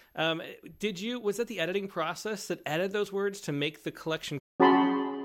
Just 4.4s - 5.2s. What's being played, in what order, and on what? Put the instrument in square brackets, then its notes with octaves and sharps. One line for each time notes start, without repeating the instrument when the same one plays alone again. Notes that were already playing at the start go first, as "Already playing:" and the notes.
[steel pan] C#4 F#4 G#4 A5 B5 C6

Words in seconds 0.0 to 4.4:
Um, did you was that the editing process that added those words to make the collection